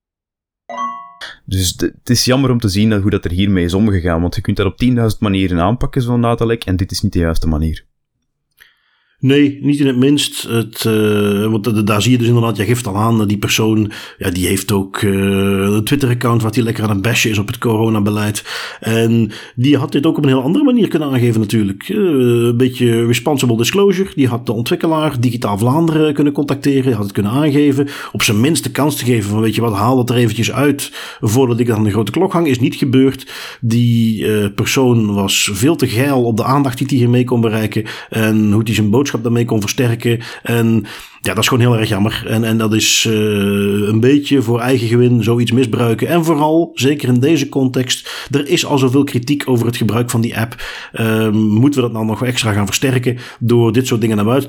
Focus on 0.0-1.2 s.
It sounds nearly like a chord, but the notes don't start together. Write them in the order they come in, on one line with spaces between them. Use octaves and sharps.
F5 B5 C#6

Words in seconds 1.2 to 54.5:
Dus het is jammer om te zien hoe dat er hiermee is omgegaan, want je kunt daar op 10.000 manieren aanpakken, zo'n datalek, en dit is niet de juiste manier. Nee, niet in het minst. Het, uh, want daar zie je dus inderdaad, je geeft al aan, die persoon, ja, die heeft ook uh, een Twitter-account waar hij lekker aan het bashen is op het coronabeleid. En die had dit ook op een heel andere manier kunnen aangeven natuurlijk. Uh, een beetje responsible disclosure. Die had de ontwikkelaar Digitaal Vlaanderen kunnen contacteren, had het kunnen aangeven. Op zijn minst de kans te geven van, weet je wat, haal dat er eventjes uit voordat ik aan de grote klok hang. Is niet gebeurd. Die persoon was veel te geil op de aandacht die hij hiermee kon bereiken. En hoe hij zijn boodschap boodschap daarmee kon versterken. En ja, dat is gewoon heel erg jammer. En, en dat is uh, een beetje voor eigen gewin zoiets misbruiken. En vooral, zeker in deze context, er is al zoveel kritiek over het gebruik van die app. Uh, moeten we dat nou nog extra gaan versterken door dit soort dingen naar buiten